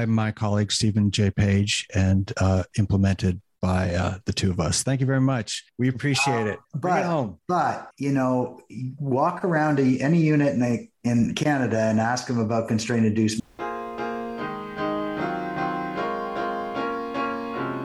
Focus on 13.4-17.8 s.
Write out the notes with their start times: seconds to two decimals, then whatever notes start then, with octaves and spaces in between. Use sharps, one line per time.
13.59 A#3 F4 G#4 C5
13.98 A#3 F4 G#4 C5
14.38 D#3 G#3 D#4
14.77 D#3 G#3 D#4
15.17 D#3 F#3 C4 F4
15.56 D#3 F#3 C4 F4
15.95 G#3 C4 F4 A#4 C#5
16.36 G#3 C4 F4 A#4 C#5
16.75 A#3 C#4 F4 A#4 C#5
17.14 A#3 C#4 F4 A#4 C#5
17.54 C3 F3 G#3 C#4 F#4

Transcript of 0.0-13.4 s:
my colleague Stephen J. Page and uh, implemented by uh, the two of us. Thank you very much. We appreciate it. Bring but, it home. But you know, walk around to any unit in, the, in Canada and ask them about constraint induced